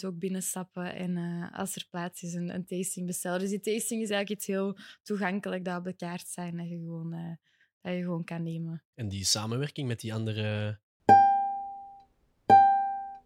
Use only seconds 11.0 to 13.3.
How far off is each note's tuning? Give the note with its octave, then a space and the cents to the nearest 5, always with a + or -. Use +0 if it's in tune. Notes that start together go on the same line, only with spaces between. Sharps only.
G5 +20
G5 +10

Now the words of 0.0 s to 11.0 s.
ook binnenstappen en eh, als er plaats is een, een tasting bestellen. Dus die tasting is eigenlijk iets heel toegankelijk dat op de kaart zijn dat je gewoon, eh, dat je gewoon kan nemen. En die samenwerking met die andere